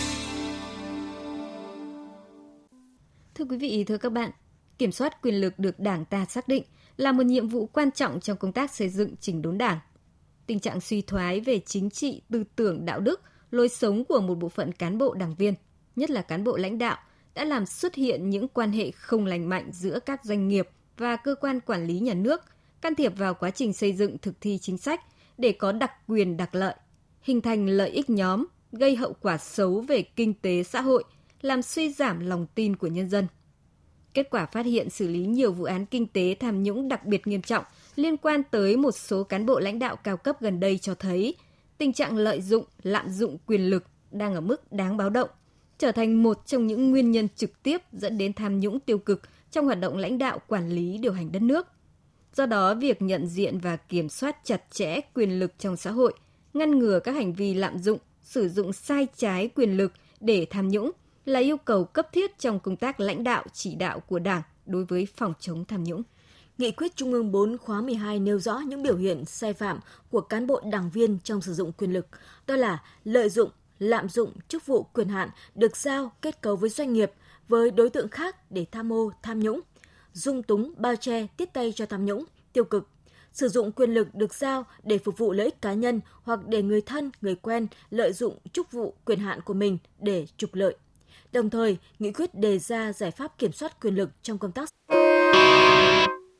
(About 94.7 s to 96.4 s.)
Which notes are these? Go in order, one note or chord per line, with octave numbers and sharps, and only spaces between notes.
D#4 F4 C5 C#5 D#5
G3 E4 F#4 C6 C#6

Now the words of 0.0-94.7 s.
Thưa quý vị, thưa các bạn, kiểm soát quyền lực được Đảng ta xác định là một nhiệm vụ quan trọng trong công tác xây dựng chỉnh đốn Đảng. Tình trạng suy thoái về chính trị, tư tưởng, đạo đức, lối sống của một bộ phận cán bộ đảng viên, nhất là cán bộ lãnh đạo, đã làm xuất hiện những quan hệ không lành mạnh giữa các doanh nghiệp và cơ quan quản lý nhà nước, can thiệp vào quá trình xây dựng thực thi chính sách để có đặc quyền đặc lợi, hình thành lợi ích nhóm, gây hậu quả xấu về kinh tế xã hội– làm suy giảm lòng tin của nhân dân. Kết quả phát hiện xử lý nhiều vụ án kinh tế tham nhũng đặc biệt nghiêm trọng liên quan tới một số cán bộ lãnh đạo cao cấp gần đây cho thấy tình trạng lợi dụng, lạm dụng quyền lực đang ở mức đáng báo động, trở thành một trong những nguyên nhân trực tiếp dẫn đến tham nhũng tiêu cực trong hoạt động lãnh đạo quản lý điều hành đất nước. Do đó, việc nhận diện và kiểm soát chặt chẽ quyền lực trong xã hội, ngăn ngừa các hành vi lạm dụng, sử dụng sai trái quyền lực để tham nhũng là yêu cầu cấp thiết trong công tác lãnh đạo chỉ đạo của Đảng đối với phòng chống tham nhũng. Nghị quyết Trung ương 4 khóa 12 nêu rõ những biểu hiện sai phạm của cán bộ đảng viên trong sử dụng quyền lực, đó là lợi dụng, lạm dụng chức vụ quyền hạn được giao kết cấu với doanh nghiệp, với đối tượng khác để tham mô, tham nhũng, dung túng, bao che, tiếp tay cho tham nhũng, tiêu cực, sử dụng quyền lực được giao để phục vụ lợi ích cá nhân hoặc để người thân, người quen lợi dụng chức vụ quyền hạn của mình để trục lợi. Đồng thời, nghị quyết đề ra giải pháp kiểm soát quyền lực trong công tác